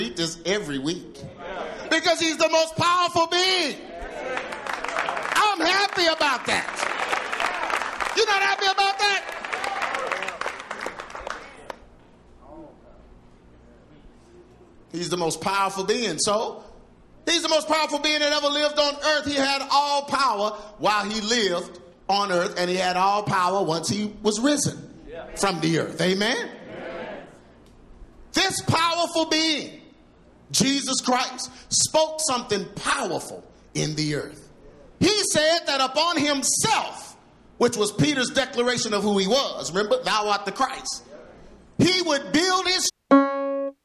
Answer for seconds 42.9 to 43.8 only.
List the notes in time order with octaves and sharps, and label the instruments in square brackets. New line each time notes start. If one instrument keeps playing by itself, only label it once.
[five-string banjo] C#4